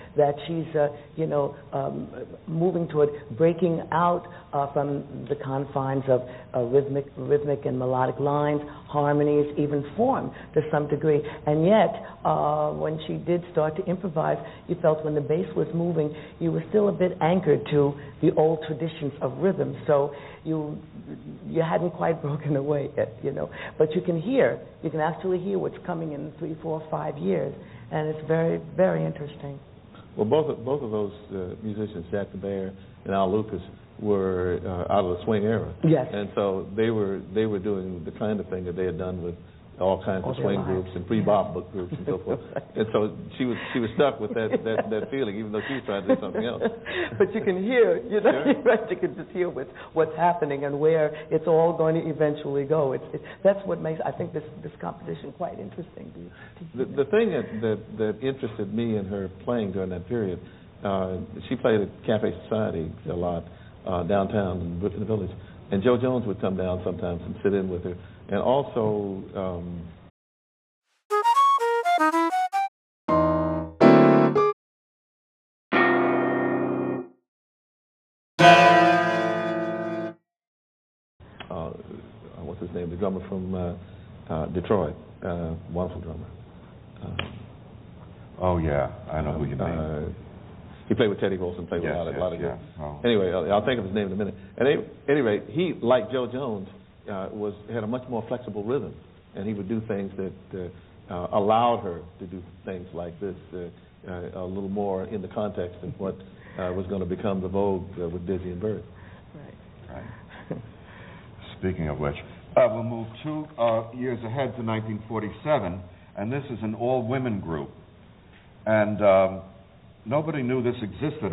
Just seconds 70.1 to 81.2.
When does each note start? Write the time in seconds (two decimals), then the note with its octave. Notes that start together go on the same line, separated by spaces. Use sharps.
71.10 G#4
71.23 A#5
71.35 C#6
71.60 A#4
71.84 F5
71.99 D#4
72.12 E4
72.31 F#5
72.53 G5
73.08 E2 D#4 C6
73.80 D3 F#3 A3 A#3 C4 E4
74.35 G#4 D6
75.73 G2 C3 F4 F#4
78.39 A2 E3 F3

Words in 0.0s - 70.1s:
that she's, uh, you know, um, moving toward breaking out uh, from the confines of uh, rhythmic, rhythmic and melodic lines, harmonies, even form to some degree. And yet, uh, when she did start to improvise, you felt when the bass was moving, you were still a bit anchored to the old traditions of rhythm. So you you hadn't quite broken away yet, you know. But you can hear, you can actually hear what's coming in three, four, five years, and it's very, very interesting. Well, both of, both of those uh, musicians, Jack DeBear and Al Lucas, were uh, out of the swing era. Yes. And so they were they were doing the kind of thing that they had done with all kinds All of swing lives. groups and pre-bop book groups and so forth. And so she was she was stuck with that, that, that feeling, even though she was trying to do something else. but you can hear, you know, Sure. right, you can just hear what's, what's happening and where it's all going to eventually go. It's, it, that's what makes, I think, this, this competition quite interesting. to- to The, the thing that, that, that interested me in her playing during that period, uh, she played at Cafe Society a lot uh, downtown in the- in the village, and Jo Jones would come down sometimes and sit in with her, and also um,